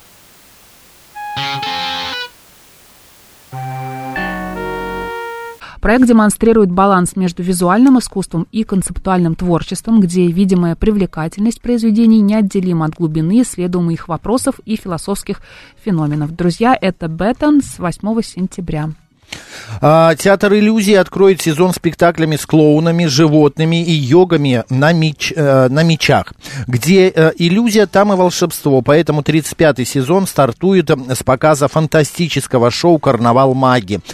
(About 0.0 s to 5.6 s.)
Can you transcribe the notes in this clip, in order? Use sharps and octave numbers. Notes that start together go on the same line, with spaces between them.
G#5
C#3
C4 A4
B4
C3 G5
F#1 F#3 D#4 F#4 A5
F#4 A#4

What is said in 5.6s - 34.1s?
Проект демонстрирует баланс между визуальным искусством и концептуальным творчеством, где видимая привлекательность произведений неотделима от глубины исследуемых вопросов и философских феноменов. Друзья, это Беттон с 8 сентября. А, театр иллюзий откроет сезон спектаклями с клоунами, животными и йогами на, меч, э, на мечах. Где э, иллюзия, там и волшебство. Поэтому 35-й сезон стартует с показа фантастического шоу «Карнавал маги».